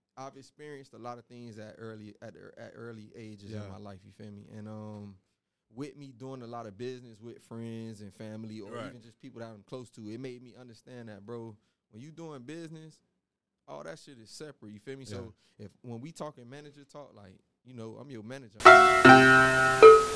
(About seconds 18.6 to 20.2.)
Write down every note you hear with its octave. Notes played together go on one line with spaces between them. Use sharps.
F#4 E5 F5
C3 G5
A4